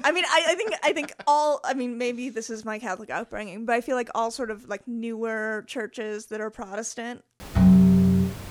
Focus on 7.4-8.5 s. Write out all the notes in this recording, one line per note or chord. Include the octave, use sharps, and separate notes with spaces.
F#2 C3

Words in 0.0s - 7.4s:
I mean, I, I think I think all. I mean, maybe this is my Catholic upbringing, but I feel like all sort of like newer churches that are Protestant